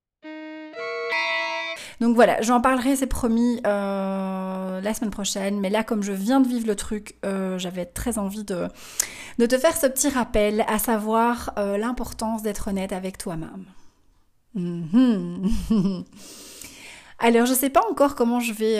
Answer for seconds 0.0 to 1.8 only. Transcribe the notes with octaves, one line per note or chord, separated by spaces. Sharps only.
D#4
A#4 E5 C#6
E4 A#5 B6 C7 D#7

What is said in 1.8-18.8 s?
Donc voilà, j'en parlerai, c'est promis, la semaine prochaine. Mais là, comme je viens de vivre le truc, j'avais très envie de, te faire ce petit rappel, à savoir l'importance d'être honnête avec toi-même. Mm-hmm. Alors je sais pas encore comment je vais.